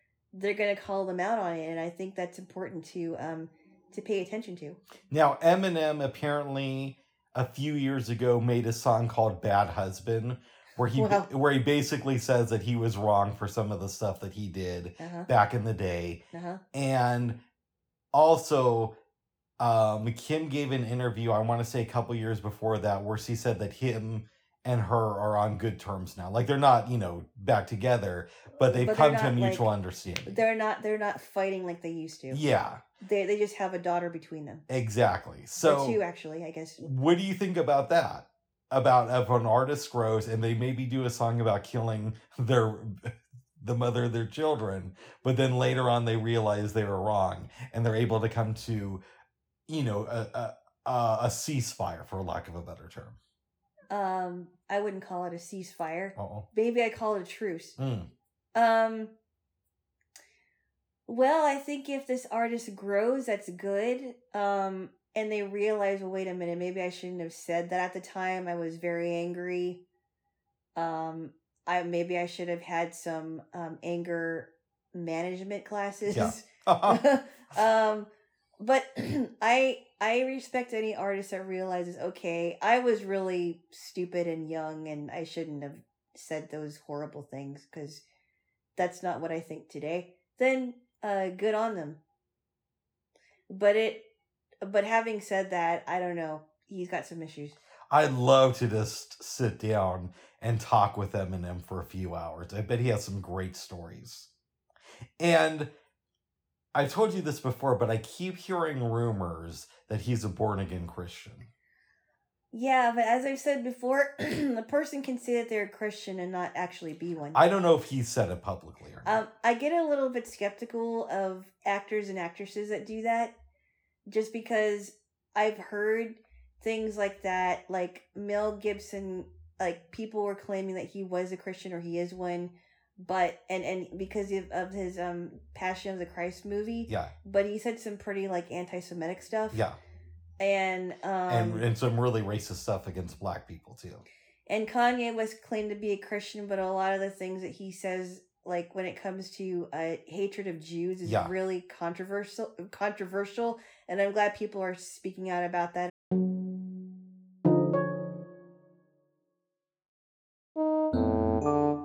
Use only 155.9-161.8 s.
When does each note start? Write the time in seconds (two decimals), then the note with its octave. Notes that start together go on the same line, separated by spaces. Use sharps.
156.11 F#3
157.45 D3 F3 D#4
157.73 C#5
160.57 D#4
160.93 F2 A2 B3 C4
161.42 D3 G#4 D6